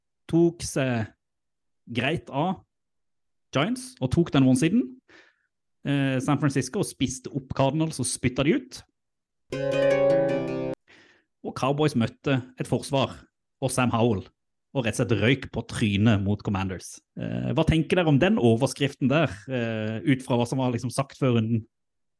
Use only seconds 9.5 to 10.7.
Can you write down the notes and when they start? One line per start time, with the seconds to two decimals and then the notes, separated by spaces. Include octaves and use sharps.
9.52 C#3 C5
9.72 C#3 D#5
9.82 D5
9.90 G3 C#5
10.10 E3
10.29 C3 D5
10.48 C3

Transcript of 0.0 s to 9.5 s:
tok seg greit av Giants og tok den one-siden. Eh, San Francisco spiste opp Cardinals og spytta de ut.